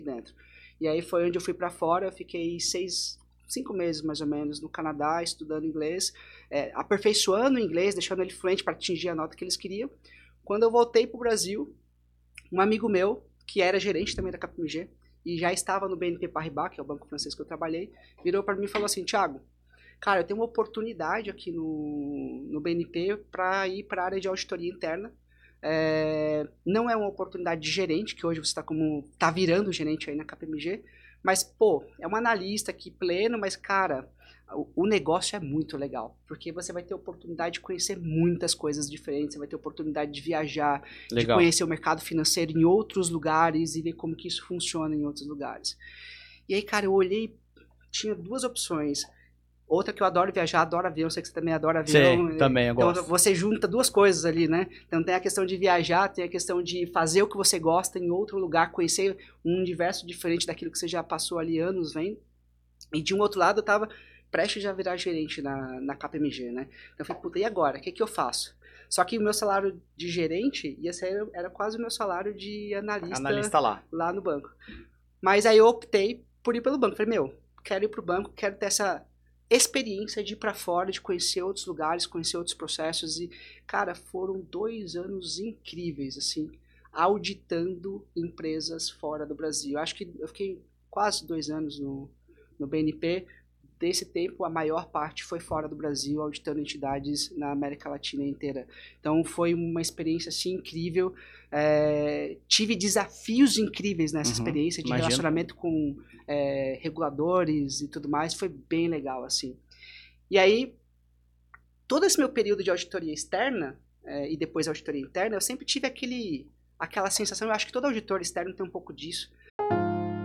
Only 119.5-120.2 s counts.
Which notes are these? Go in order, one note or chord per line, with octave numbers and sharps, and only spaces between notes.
G#4
G#2 F3 F4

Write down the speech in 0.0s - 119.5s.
dentro. E aí foi onde eu fui pra fora, eu fiquei seis, cinco meses mais ou menos no Canadá estudando inglês, é, aperfeiçoando o inglês, deixando ele fluente para atingir a nota que eles queriam. Quando eu voltei pro Brasil, um amigo meu, que era gerente também da KPMG, e já estava no BNP Paribas, que é o banco francês que eu trabalhei, virou para mim e falou assim, Thiago, cara, eu tenho uma oportunidade aqui no, no BNP para ir para a área de auditoria interna. É, não é uma oportunidade de gerente, que hoje você está como tá virando gerente aí na KPMG, mas pô, é um analista aqui pleno, mas cara, o, negócio é muito legal, porque você vai ter oportunidade de conhecer muitas coisas diferentes, você vai ter oportunidade de viajar, de Legal. conhecer o mercado financeiro em outros lugares e ver como que isso funciona em outros lugares. E aí, cara, eu olhei, tinha duas opções. Outra que eu adoro viajar, adoro avião, sei que você também adora avião. Sim, também eu Então gosto. você junta duas coisas ali, né? Então tem a questão de viajar, tem a questão de fazer o que você gosta em outro lugar, conhecer um universo diferente daquilo que você já passou ali anos vendo. E de um outro lado eu tava prestes a virar gerente na, na KPMG, né? Então eu falei, puta, e agora? O que que eu faço? Só que o meu salário de gerente ia ser, era quase o meu salário de analista, Analista lá. lá no banco. Mas aí eu optei por ir pelo banco. Falei, meu, quero ir pro banco, quero ter essa experiência de ir para fora, de conhecer outros lugares, conhecer outros processos e, cara, foram dois anos incríveis, assim, auditando empresas fora do Brasil. Acho que eu fiquei quase dois anos no, no BNP. Desse tempo, a maior parte foi fora do Brasil, auditando entidades na América Latina inteira. Então, foi uma experiência assim incrível. É, tive desafios incríveis nessa Uhum, experiência de imagino. relacionamento com é, reguladores e tudo mais. Foi bem legal, assim. E aí, todo esse meu período de auditoria externa é, e depois auditoria interna, eu sempre tive aquele, aquela sensação, eu acho que todo auditor externo tem um pouco disso.